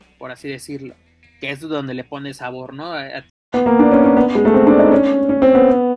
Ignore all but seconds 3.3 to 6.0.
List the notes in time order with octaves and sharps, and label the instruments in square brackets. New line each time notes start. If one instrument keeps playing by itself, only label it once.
[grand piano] B3
A#3
D4
C#4
C#4
B3
G#3
A3
C4
D4
D#4
C#4
C#4
C4
B3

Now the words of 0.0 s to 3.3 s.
por así decirlo, que es donde le pone sabor, ¿no?